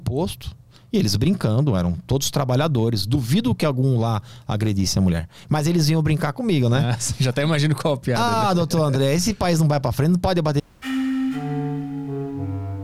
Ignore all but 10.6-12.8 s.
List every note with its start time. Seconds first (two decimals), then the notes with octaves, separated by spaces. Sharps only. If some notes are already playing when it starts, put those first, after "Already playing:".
10.83 C4
11.31 D3 C#4
12.03 C#3
12.34 G2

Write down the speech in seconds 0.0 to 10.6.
posto e eles brincando, eram todos trabalhadores. Duvido que algum lá agredisse a mulher. Mas eles vinham brincar comigo, né? Ah, já até imagino qual a piada. Ah, né? doutor André, esse país não vai pra frente, não pode bater